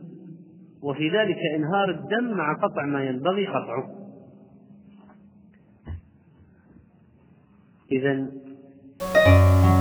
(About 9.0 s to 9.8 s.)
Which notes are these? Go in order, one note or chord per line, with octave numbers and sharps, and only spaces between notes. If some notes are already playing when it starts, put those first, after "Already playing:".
Already playing: F#3 C#5
D#5
F#2 D5
F#3